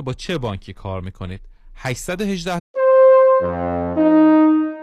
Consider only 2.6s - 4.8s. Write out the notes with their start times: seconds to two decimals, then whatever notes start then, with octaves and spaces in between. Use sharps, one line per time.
2.76 C5
3.41 F2
3.96 D#4